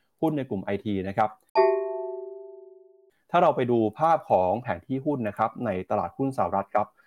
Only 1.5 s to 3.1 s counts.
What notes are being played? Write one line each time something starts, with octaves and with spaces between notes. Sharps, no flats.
F#4 G4 E5 A5